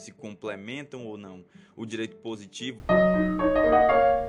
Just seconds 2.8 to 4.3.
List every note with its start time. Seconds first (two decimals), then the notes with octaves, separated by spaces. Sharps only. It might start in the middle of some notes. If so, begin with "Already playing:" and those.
2.89 F#3 D#5
3.14 D#4
3.39 D#4 C#5
3.55 D#5
3.64 A#3
3.72 D#5 F#5
3.89 A#3 C#5 F5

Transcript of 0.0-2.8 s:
se complementam ou não. O direito positivo